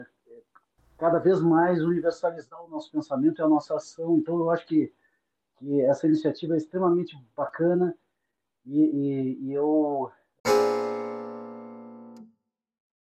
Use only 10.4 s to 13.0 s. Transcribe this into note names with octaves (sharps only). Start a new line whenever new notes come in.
A#2 B3 C4 D4 G#4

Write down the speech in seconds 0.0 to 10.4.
cada vez mais universalizar o nosso pensamento e a nossa ação. Então, eu acho que, que essa iniciativa é extremamente bacana e, e, e eu